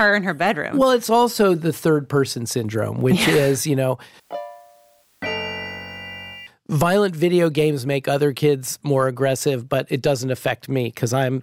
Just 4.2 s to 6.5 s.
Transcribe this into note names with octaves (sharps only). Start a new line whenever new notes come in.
D5 F5 B5
F#1 B3 A4 D#5 B6 D7 F7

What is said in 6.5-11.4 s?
violent video games make other kids more aggressive, but it doesn't affect me because I'm